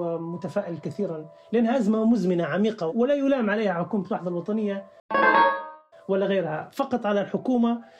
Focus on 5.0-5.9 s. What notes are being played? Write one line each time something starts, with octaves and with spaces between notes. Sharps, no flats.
A3 C#5
A4 C5
D#4
A#4 C#5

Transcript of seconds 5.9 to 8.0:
ولا غيرها. فقط على الحكومة